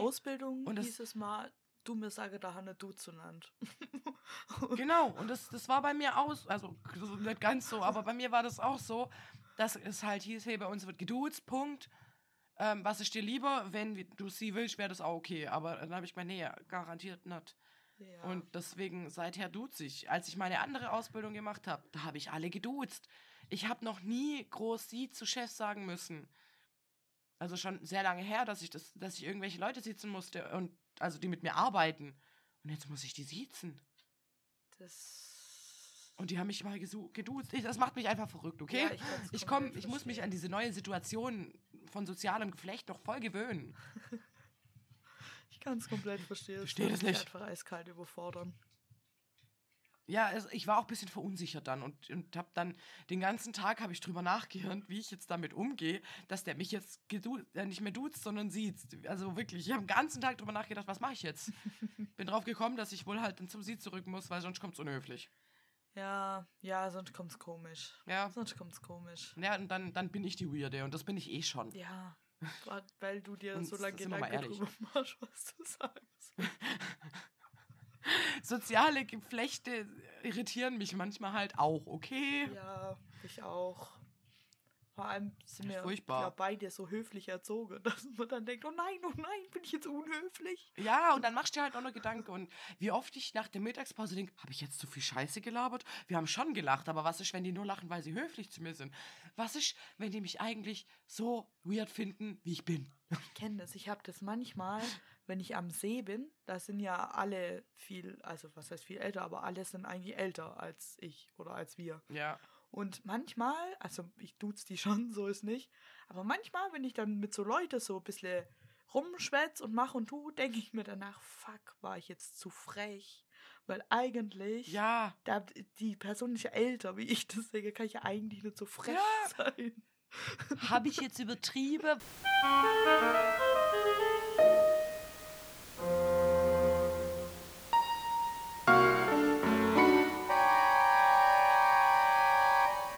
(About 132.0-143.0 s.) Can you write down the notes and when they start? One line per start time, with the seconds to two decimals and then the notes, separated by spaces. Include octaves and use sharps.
132.25 G5
132.43 C#4
132.63 A4
132.86 D#4
133.01 A#3
133.13 E5
133.39 C5
133.55 D#5
133.73 G#4
133.85 G#4
133.99 A4
134.38 D#5
135.79 E2 F3
137.73 A#5
138.67 C2 A#3 F#4 F5 C#6 F6
139.08 D4 A4
139.43 F#2 A3
139.76 D4 D#4 F#4 B5 C#7
140.29 C#5 D5 G5 G#5 A#5 B5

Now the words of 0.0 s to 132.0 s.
Ausbildung Und das- dieses Mal du mir sage, da Hanne du zu nannt. Genau, und das, das war bei mir aus, also nicht ganz so, aber bei mir war das auch so. dass es halt hieß, hey, bei uns wird geduzt, Punkt. Ähm, was ist dir lieber? Wenn du sie willst, wäre das auch okay. Aber dann habe ich gemeint, nee, garantiert nicht. Ja. Und deswegen, seither duzt ich. Als ich meine andere Ausbildung gemacht habe, da habe ich alle geduzt. Ich habe noch nie groß sie zu Chef sagen müssen. Also schon sehr lange her, dass ich das, dass ich irgendwelche Leute sitzen musste und also die mit mir arbeiten. Und jetzt muss ich die siezen. das. Und die haben mich mal geduzt. Ich, das macht mich einfach verrückt, okay? Ja, ich ich komm, ich muss mich an diese neue Situation von sozialem Geflecht noch voll gewöhnen. Ich kann es komplett verstehen. Verstehe würde das nicht. einfach eiskalt überfordern. Ja, also ich war auch ein bisschen verunsichert dann und, und habe dann den ganzen Tag habe ich drüber nachgedacht, wie ich jetzt damit umgehe, dass der mich jetzt äh, nicht mehr duzt, sondern sieht. Also wirklich, ich habe den ganzen Tag drüber nachgedacht, was mache ich jetzt? Bin drauf gekommen, dass ich wohl halt dann zum Sie zurück muss, weil sonst kommt es unhöflich. Ja, ja, sonst kommt's komisch. Ja. Sonst kommt's komisch. Ja, und dann, dann bin ich die Weirde und das bin ich eh schon. Ja, weil du dir so lange Gedanken drüber machst, was du sagst. Soziale Geflechte irritieren mich manchmal halt auch, okay? Ja, ich auch. Vor allem sind wir Furchtbar. ja beide so höflich erzogen, dass man dann denkt, oh nein, oh nein, bin ich jetzt unhöflich? Ja, und dann machst du dir halt auch noch Gedanken. Und wie oft ich nach der Mittagspause denke, habe ich jetzt zu viel Scheiße gelabert? Wir haben schon gelacht, aber was ist, wenn die nur lachen, weil sie höflich zu mir sind? Was ist, wenn die mich eigentlich so weird finden, wie ich bin? Ich kenne das. Ich habe das manchmal, wenn ich am See bin, da sind ja alle viel, also was heißt viel älter, aber alle sind eigentlich älter als ich oder als wir. Ja. Und manchmal, also ich duz die schon, so ist nicht, aber manchmal, wenn ich dann mit so Leuten so ein bisschen rumschwätz und mach und tu, denke ich mir danach, fuck, war ich jetzt zu frech. Weil eigentlich, Ja. da, die Person ist ja älter wie ich, deswegen kann ich ja eigentlich nicht so frech sein. Habe ich jetzt übertrieben?